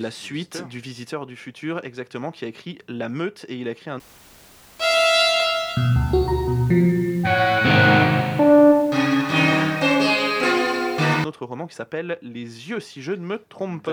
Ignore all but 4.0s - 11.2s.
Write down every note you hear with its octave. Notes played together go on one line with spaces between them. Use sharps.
E5 F5
B2
D2
F#4
A#5
B2
F3
A2 C#5 F#5
G#2 C3 D#3 C4
D4
C3
F#2 D#3 D#4
C#4 C5
G#3 G#4
B3 F4
D3 A#3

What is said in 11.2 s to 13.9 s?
autre roman qui s'appelle Les Yeux, si je ne me trompe pas.